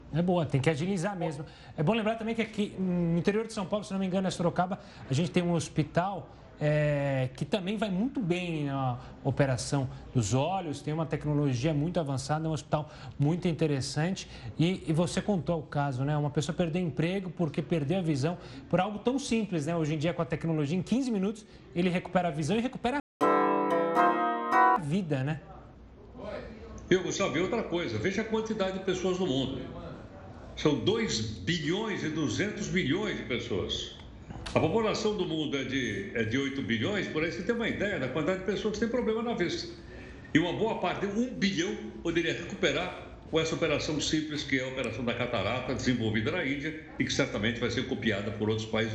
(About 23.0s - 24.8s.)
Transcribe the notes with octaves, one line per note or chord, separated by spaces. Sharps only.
D3 E3 G3 E5
E3
A#3 D#4 F4 C5
E4 F#4 A#4 B4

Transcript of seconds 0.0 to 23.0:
É boa, tem que agilizar mesmo. É bom lembrar também que aqui no interior de São Paulo, se não me engano, é Sorocaba, a gente tem um hospital é, que também vai muito bem na operação dos olhos, tem uma tecnologia muito avançada, é um hospital muito interessante. E, e, você contou o caso, né? Uma pessoa perdeu emprego porque perdeu a visão por algo tão simples, né? Hoje em dia, com a tecnologia, em 15 minutos, ele recupera a visão e recupera